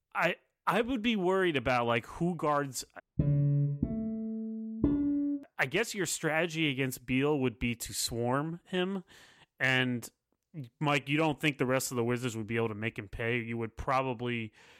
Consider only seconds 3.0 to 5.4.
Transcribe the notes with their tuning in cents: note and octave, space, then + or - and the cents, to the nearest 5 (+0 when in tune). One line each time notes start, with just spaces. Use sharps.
D3 -45
A3 +10
D4 -40